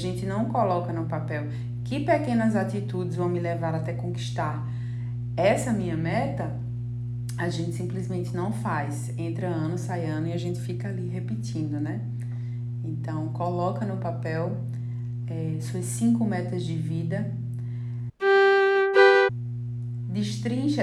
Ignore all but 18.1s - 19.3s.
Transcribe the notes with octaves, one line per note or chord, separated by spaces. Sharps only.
G4
G4 B4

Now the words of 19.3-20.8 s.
destrincha